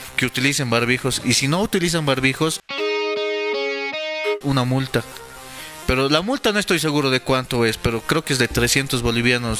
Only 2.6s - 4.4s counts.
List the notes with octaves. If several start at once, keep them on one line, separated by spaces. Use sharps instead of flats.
C#4
D#4 G#4
D#4
C#4
D#4
G#4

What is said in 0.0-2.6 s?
que utilicen barbijos. Y si no utilizan barbijos,